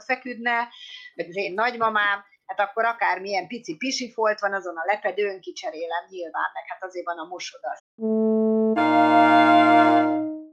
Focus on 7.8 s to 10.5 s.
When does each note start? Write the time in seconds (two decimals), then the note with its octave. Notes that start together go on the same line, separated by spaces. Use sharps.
8.01 A3
8.77 A#2 D#4 F5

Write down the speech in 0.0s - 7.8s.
feküdne, meg az én nagymamám, hát akkor akár milyen pici pisi folt van azon a lepedőn, kicserélem nyilván, meg hát azért van a mosoda,